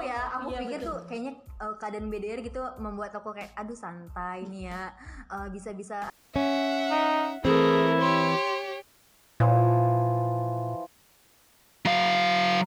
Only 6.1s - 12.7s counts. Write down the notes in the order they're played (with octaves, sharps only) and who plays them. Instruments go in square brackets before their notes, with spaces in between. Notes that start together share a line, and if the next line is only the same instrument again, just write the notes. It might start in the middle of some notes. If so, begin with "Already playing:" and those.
[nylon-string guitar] C#4 [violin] E5 F#5
[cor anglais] D#4
[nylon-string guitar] E3 C4 [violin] A3 A#4 [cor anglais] E4 [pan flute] G#4
[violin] G4 C#5 [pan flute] C6
[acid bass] A#2 [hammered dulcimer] E3 F3
[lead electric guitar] F#3 F5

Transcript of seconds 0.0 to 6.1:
ya aku pikir tuh kayaknya eh, keadaan BDR gitu membuat aku kayak aduh santai nih ya Eh, bisa-bisa